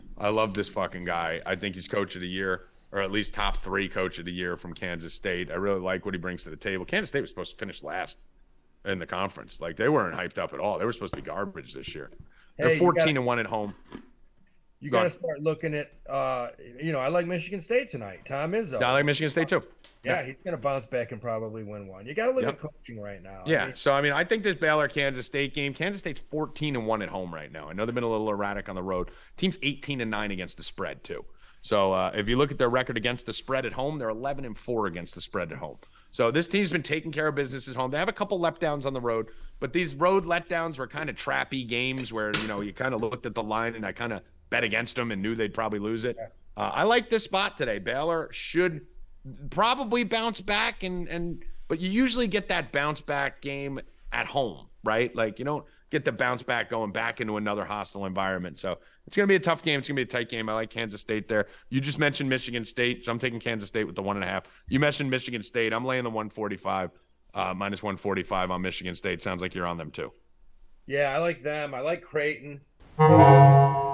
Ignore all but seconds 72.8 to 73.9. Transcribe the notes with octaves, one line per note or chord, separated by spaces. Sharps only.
D#3
G#2
C#3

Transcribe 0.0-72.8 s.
I love this fucking guy. I think he's coach of the year, or at least top three coach of the year from Kansas State. I really like what he brings to the table. Kansas State was supposed to finish last in the conference. Like they weren't hyped up at all. They were supposed to be garbage this year. They're Hey, 14 gotta- and one at home. you go got to start looking at. Uh, you know, I like Michigan State tonight. Tom Izzo. I like Michigan State too. yeah, he's gonna bounce back and probably win one. You got to look Yep. at coaching right now. I Yeah. mean, So I mean, I think this Baylor Kansas State game. Kansas State's 14 and one at home right now. I know they've been a little erratic on the road. Team's 18 and nine against the spread too. So uh, if you look at their record against the spread at home, they're 11 and four against the spread at home. So this team's been taking care of business at home. They have a couple letdowns on the road, but these road letdowns were kind of trappy games where you know you kind of looked at the line and I kind of bet against them and knew they'd probably lose it. Uh, I like this spot today. Baylor should probably bounce back and and but you usually get that bounce back game at home, right? Like you don't get the bounce back going back into another hostile environment. So it's gonna be a tough game. It's gonna be a tight game. I like Kansas State there. You just mentioned Michigan State, so I'm taking Kansas State with the one and a half. You mentioned Michigan State. I'm laying the 145 uh, minus 145 on Michigan State. Sounds like you're on them too. yeah, I like them. I like Creighton.